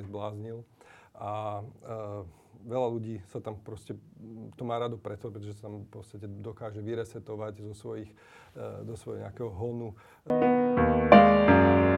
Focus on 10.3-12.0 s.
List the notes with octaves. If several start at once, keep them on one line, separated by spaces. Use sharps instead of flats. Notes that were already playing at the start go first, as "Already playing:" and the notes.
Already playing: D#3 B3 D#5
B3
D#2
G#3 D5 F5
F#2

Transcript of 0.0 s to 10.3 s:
nezbláznil. A e, veľa ľudí sa tam proste, to má rado preto, pretože sa tam v podstate dokáže vyresetovať zo svojich, e, do svojho nejakého honu e,